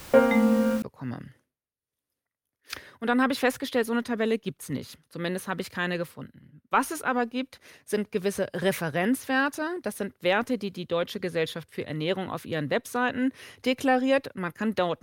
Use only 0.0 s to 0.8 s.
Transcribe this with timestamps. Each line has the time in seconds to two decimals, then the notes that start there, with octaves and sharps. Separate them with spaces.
0.14 A#3 C4 A#4
0.31 A3